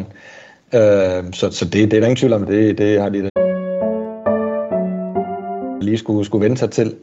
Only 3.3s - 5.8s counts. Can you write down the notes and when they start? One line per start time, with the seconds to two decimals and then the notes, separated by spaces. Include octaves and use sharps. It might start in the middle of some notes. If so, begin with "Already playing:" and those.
3.36 F#3 C#5
3.81 A3
4.26 A3 D5
4.71 F#3 E5
5.15 G3 F5
5.61 C4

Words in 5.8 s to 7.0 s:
lige skulle, skulle vente sig til.